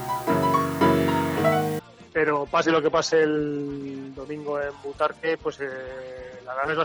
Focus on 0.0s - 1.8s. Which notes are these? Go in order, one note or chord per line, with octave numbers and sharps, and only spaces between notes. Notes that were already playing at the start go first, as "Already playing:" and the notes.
Already playing: C#2 B2
B5
F#2 C#3 E3 A#3 E4 B5
B5
C#6
F#2 C#3 E3 A#3 E4 B5
A#5
G#2 D#3 A#3
E5
F#5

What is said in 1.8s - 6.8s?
pero pase lo que pase el domingo en Butarque, pues eh, la Ganes va a